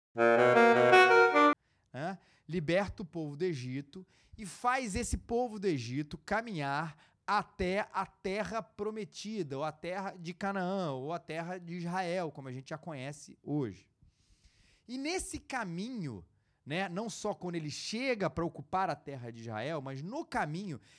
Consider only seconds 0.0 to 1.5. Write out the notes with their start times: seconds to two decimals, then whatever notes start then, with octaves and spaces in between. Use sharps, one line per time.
0.17 A#2
0.37 B2
0.55 A#3
0.74 B2
0.92 F#4
1.10 A#4
1.34 D4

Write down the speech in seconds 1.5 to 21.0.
né, liberta o povo do Egito e faz esse povo do Egito caminhar até a terra prometida, ou a terra de Canaã, ou a terra de Israel, como a gente já conhece hoje. E nesse caminho, né, não só quando ele chega para ocupar a terra de Israel, mas no caminho,